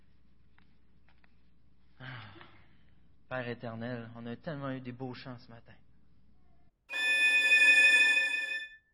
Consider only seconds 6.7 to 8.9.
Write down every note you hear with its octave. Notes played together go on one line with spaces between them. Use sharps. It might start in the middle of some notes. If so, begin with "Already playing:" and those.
A6 D#7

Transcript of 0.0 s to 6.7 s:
Ah. Père éternel, on a tellement eu des beaux chants ce matin.